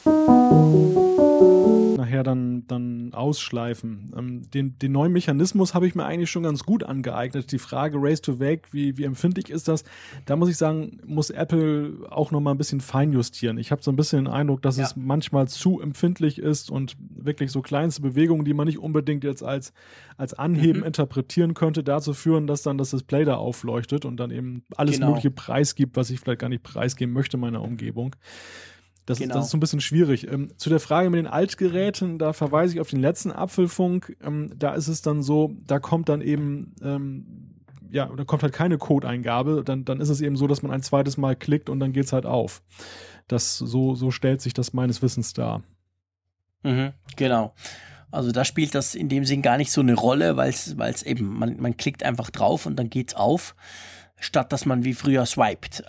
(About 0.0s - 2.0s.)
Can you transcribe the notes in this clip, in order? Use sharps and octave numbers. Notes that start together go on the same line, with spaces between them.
D#4
B3
D#3
F#3
F#4
D4
F#3
A3